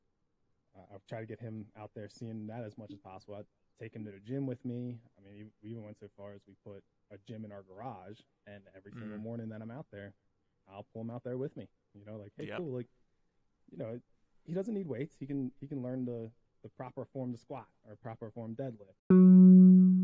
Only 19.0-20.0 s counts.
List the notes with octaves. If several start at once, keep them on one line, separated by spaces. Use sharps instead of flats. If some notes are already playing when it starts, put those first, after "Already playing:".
F#3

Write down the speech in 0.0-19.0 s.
I've tried to get him out there seeing that as much as possible. I take him to the gym with me. I mean, we even went so far as we put a gym in our garage, and every mm-hmm. single morning that I'm out there, I'll pull him out there with me. You know, like, hey, yep. cool, like, you know, he doesn't need weights. He can he can learn the the proper form to squat or proper form deadlift.